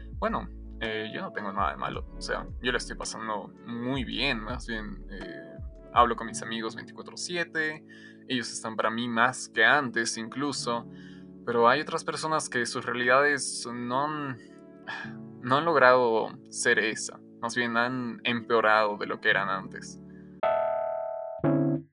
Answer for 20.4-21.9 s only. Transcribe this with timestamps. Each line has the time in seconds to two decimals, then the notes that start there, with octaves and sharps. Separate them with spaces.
20.43 D#5 E5 F#5 A5
21.44 D3 C4 C#4 E4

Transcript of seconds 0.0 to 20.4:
bueno, eh, yo no tengo nada de malo. O sea, yo la estoy pasando muy bien. Más bien, eh, hablo con mis amigos 24/7. Ellos están para mí más que antes incluso. Pero hay otras personas que sus realidades no han, no han logrado ser esa. Más bien han empeorado de lo que eran antes.